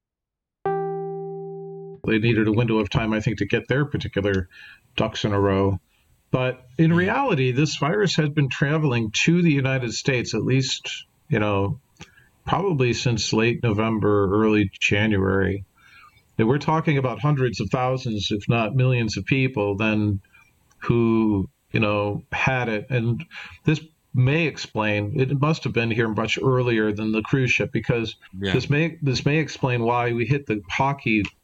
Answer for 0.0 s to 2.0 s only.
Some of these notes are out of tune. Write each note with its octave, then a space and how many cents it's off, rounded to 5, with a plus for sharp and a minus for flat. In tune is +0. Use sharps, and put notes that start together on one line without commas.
E3 +0 G4 +0